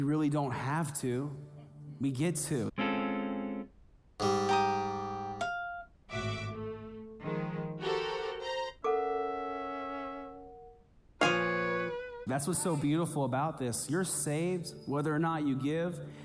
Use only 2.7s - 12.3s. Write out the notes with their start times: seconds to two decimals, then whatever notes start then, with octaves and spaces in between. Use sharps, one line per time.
2.78 G#3 C4 C#4 F4 A4
4.20 G#2 G3
4.49 G4 A#5 D#6
5.41 F5
6.11 G#1 A2 F#4 E5 D6
6.53 A3
7.22 D#3 F3 G#3
7.81 F#4 G4 A4 A#4 C5
8.39 C5 A#5
8.84 C#4 A4 A#4 E5 F#5 D6
11.21 A#2 F3 B4 C#5 F5 G#5